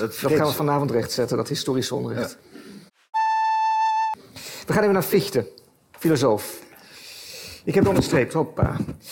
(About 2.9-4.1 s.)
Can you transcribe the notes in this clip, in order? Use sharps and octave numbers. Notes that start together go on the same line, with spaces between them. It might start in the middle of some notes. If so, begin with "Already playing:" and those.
A5